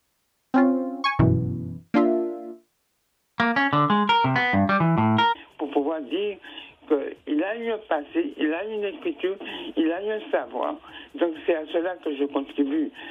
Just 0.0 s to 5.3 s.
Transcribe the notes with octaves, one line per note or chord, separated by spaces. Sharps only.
C4 C#4 F4
G#5 C#6
G1 F#2 B2 E3
A#3 D4 F4 E5
A#3
C#4
D3
G#3
A#4
C3
B3
G2
G3
E3
A2
A#4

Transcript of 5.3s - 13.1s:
pour pouvoir dire qu'il a eu un passé, il a eu une écriture, il a eu un savoir. Donc c'est à cela que je contribue